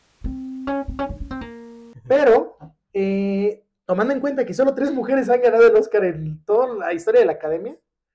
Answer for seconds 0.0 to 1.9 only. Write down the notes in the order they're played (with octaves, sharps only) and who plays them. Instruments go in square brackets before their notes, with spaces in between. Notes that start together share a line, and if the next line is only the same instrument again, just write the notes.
[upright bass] C4
C#4
C4
C#4
C#4
C#4
C4
A#3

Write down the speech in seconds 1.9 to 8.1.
Pero, eh, tomando en cuenta que solo tres mujeres han ganado el Oscar en toda la historia de la academia,